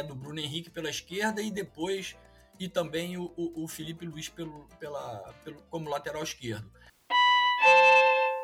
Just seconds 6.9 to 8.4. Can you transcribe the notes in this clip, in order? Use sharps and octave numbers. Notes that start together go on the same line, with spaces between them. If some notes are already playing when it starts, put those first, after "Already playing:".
B5
C5 A5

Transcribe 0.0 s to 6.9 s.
Do Bruno Henrique pela esquerda e depois e também o, o, o Felipe Luiz pelo, pela, pelo, como lateral esquerdo.